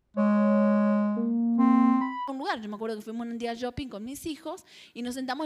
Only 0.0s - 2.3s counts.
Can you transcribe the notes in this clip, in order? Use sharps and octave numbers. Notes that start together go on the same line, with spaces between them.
G#3 C#5
A#3
A#3 C4
B5